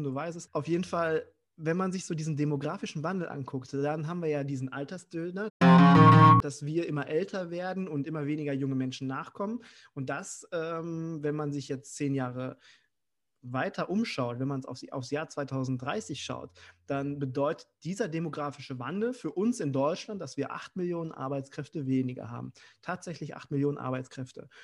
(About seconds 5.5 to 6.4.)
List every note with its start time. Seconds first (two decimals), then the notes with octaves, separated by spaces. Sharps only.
5.61 C3 F3
5.78 C#3
5.95 A#2 D#3
6.12 D#3